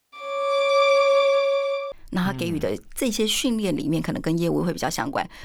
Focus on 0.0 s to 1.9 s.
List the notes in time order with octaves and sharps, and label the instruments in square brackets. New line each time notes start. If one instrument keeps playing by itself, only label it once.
[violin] C#5 D6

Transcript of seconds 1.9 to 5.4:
那他给予的这些训练里面，可能跟业务会比较相关。